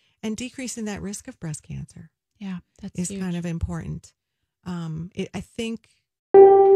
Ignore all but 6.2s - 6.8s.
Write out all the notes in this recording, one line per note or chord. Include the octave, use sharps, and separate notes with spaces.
G4